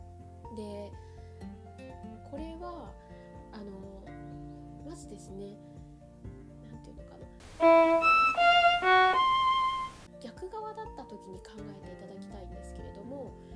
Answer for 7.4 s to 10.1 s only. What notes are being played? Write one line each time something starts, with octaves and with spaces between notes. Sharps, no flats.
E4
E6
F5
F#4
C6